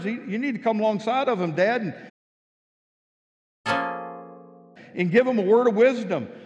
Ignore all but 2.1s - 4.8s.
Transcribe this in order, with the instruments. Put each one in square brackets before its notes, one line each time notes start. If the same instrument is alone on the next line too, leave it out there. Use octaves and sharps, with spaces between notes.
[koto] F3 A#3 C#4 F4 G#4 A4